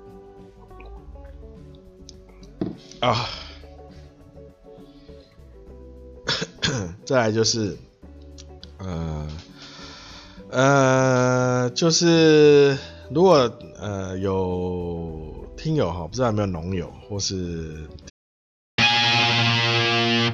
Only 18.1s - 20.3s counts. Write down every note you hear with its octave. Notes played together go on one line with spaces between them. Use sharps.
A#2 G#5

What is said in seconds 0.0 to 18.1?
啊，再来就是，呃。呃，就是如果呃有听友哈，不知道有没有农友或是